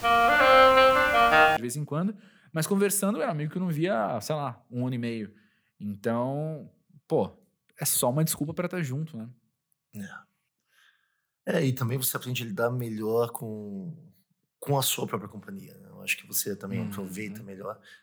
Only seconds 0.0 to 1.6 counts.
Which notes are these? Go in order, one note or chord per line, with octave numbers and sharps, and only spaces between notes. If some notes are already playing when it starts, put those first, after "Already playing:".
A#3
D4
C4
C4
D4
A#3
D#3